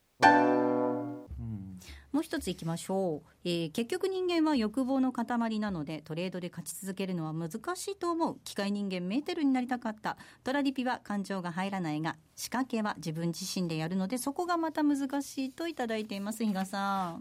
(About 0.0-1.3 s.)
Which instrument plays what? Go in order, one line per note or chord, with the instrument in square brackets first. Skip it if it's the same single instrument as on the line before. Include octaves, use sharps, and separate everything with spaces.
[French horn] B2 [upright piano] D4 F5 [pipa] F#4 G5 A5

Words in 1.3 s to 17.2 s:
うん、もう一ついきましょう。えー、結局人間は欲望の塊なので、トレードで勝ち続けるのは難しいと思う。機械人間メーテルになりたかった。トラリピは感情が入らないが、仕掛けは自分自身でやるので、そこがまた難しいといただいています、比嘉さん。